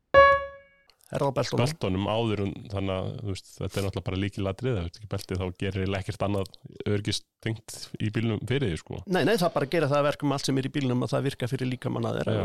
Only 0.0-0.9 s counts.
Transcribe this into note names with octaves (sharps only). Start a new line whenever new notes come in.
C#5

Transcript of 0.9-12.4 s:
beltunum? Beltunum áður þannig að veist, þetta er náttúrulega bara er ekki beltið þá gerir ekkert annað örgist tengt í bílnum fyrir því sko. Nei, nei, það bara gera það að verkum allt sem er í bílnum að það virka fyrir líkamann að þeirra Já.